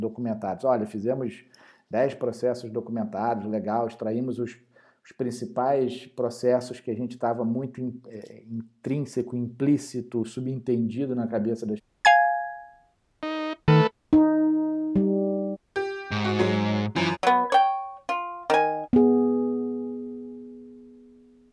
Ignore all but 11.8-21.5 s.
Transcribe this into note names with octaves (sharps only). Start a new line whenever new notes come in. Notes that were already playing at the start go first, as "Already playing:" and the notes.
F5 G#5 G#6
D#4
D#3 A3 A4 B4
D#4
G3
G4
G#2
F#4
F#3 G#3
F#2 E3 F3
F#3 B3
C#5 G5
F4
D#3 G#5
B3 G#4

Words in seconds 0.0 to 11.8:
documentados. Olha, fizemos 10 processos documentados, legal, extraímos os os principais processos que a gente estava muito in, é, intrínseco, implícito, subentendido na cabeça das